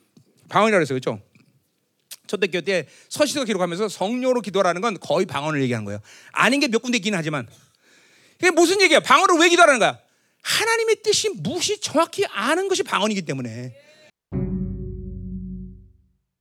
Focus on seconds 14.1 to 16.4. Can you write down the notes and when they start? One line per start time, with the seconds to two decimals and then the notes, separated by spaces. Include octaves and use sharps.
14.32 G#1 D2 G2 C3 F#3